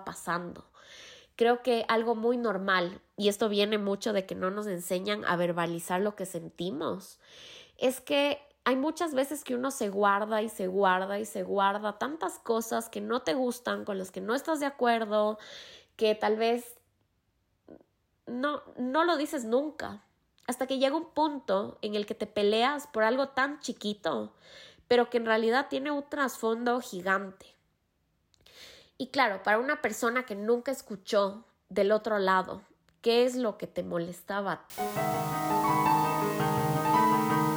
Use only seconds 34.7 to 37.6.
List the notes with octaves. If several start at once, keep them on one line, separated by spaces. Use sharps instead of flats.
G#3 F#5
D#3 E5
D#3 F#5
D#4
G#3 A5
C#6
D#3 B5
D#3 A5
D#4
G#3
D#3
D#3
D#4
A5
A3 B5
D#3
D#3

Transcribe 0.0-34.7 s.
pasando. Creo que algo muy normal, y esto viene mucho de que no nos enseñan a verbalizar lo que sentimos, es que hay muchas veces que uno se guarda y se guarda y se guarda tantas cosas que no te gustan, con las que no estás de acuerdo, que tal vez no, no lo dices nunca, hasta que llega un punto en el que te peleas por algo tan chiquito pero que en realidad tiene un trasfondo gigante. Y claro, para una persona que nunca escuchó del otro lado, ¿qué es lo que te molestaba a